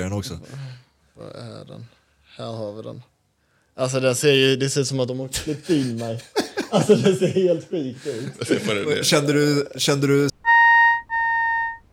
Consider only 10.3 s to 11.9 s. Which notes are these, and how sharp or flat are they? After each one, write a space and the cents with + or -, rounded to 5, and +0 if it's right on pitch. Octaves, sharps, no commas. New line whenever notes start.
A#5 -5
A#5 -25